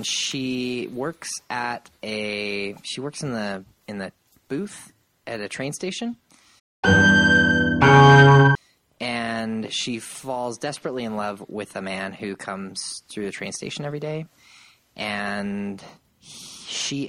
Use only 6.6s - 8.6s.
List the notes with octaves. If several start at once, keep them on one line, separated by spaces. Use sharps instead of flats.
E2 G2 B4 G6
C#3 G6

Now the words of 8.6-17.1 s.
and she falls desperately in love with a man who comes through the train station every day, and she